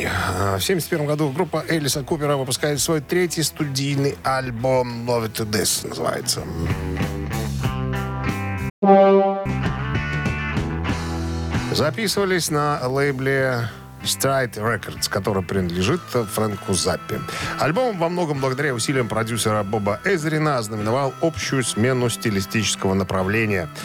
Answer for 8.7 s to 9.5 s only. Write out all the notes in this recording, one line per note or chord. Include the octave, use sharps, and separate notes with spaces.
G3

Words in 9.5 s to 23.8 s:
Записывались на лейбле Stride Records, который принадлежит Фрэнку Заппи. Альбом во многом благодаря усилиям продюсера Боба Эзрина ознаменовал общую смену стилистического направления